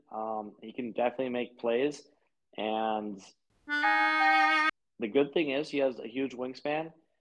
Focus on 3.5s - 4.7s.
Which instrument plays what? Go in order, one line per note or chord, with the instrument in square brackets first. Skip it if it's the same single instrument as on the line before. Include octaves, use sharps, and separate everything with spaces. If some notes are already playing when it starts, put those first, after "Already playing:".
[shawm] D4
[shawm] D#4 [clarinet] G#5
[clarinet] G5